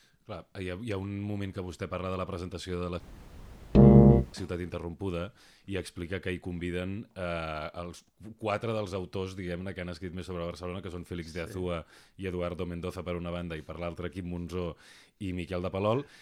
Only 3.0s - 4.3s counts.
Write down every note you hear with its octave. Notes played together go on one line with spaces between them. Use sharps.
C2 A#2 C#3 G#3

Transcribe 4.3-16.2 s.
ciutat interrompuda i explica que hi conviden eh, els quatre dels autors, diguem-ne, que han escrit més sobre Barcelona, que són Félix de Azúa sí. i Eduardo Mendoza per una banda i per l'altra Quim Monzó i Miquel de Palol,